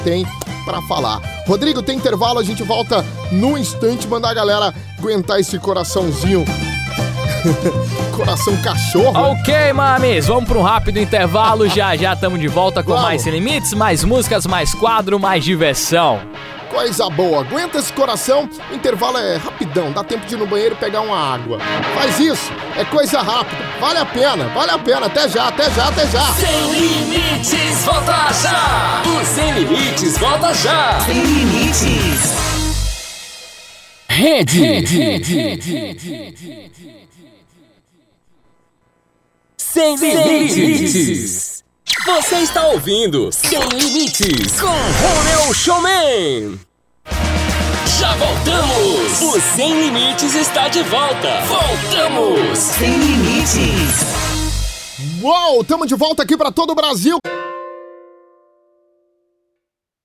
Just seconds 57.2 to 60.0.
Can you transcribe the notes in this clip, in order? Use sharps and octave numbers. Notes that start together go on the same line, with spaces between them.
F4 B4 C5 D5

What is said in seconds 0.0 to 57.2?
tem para falar. Rodrigo, tem intervalo, a gente volta no instante, mandar a galera aguentar esse coraçãozinho. Coração cachorro. né? Ok, mames, vamos para um rápido intervalo. Já já estamos de volta com Vamos. mais Sem Limites, mais músicas, mais quadro, mais diversão. Coisa boa, aguenta esse coração. O intervalo é rapidão, dá tempo de ir no banheiro e pegar uma água. Faz isso, é coisa rápida. Vale a pena, vale a pena. Até já, até já, até já. Sem limites, volta já! O Sem Limites volta já! Sem limites. Rede. Sem limites. Você está ouvindo Sem Limites com Romeu Showman. Já voltamos. O Sem Limites está de volta. Voltamos. Sem limites. Uou, tamo de volta aqui pra todo o Brasil.